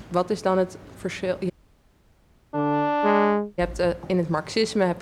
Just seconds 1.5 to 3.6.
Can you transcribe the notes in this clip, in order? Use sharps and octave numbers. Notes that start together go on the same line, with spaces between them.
D3 D4
G#3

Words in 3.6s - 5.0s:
hebt in het marxisme heb